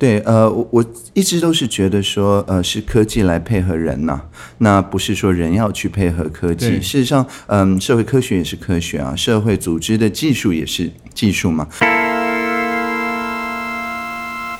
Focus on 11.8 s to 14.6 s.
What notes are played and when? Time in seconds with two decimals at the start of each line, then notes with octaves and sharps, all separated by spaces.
11.81 A#3 E4 A4 F5 C6 E6